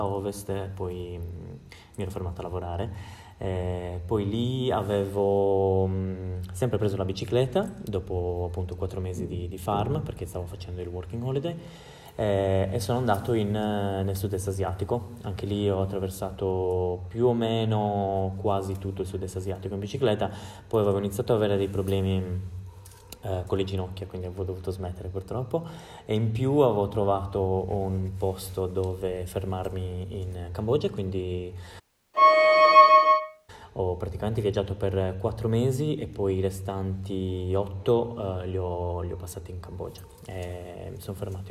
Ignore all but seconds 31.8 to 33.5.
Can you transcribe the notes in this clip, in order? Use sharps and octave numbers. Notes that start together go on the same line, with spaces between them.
D#5 C#6